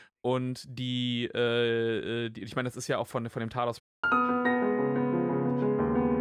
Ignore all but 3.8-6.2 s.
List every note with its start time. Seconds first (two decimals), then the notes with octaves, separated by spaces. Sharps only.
4.04 F6
4.12 B3 D#6
4.29 B3
4.45 B3 A#6
4.62 G#3
4.78 C#3
4.96 B3
5.12 F3
5.29 C#3
5.45 B3
5.62 G#3
5.79 D#2
5.95 B3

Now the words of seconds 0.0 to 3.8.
und die, äh, äh die ich meine, das ist ja auch von, von dem Talos